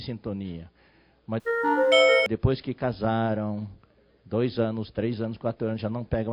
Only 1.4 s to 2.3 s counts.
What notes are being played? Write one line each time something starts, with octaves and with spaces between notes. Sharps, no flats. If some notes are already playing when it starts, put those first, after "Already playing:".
A#4
D4 A#5
C5
E5 C#7 G7
A#4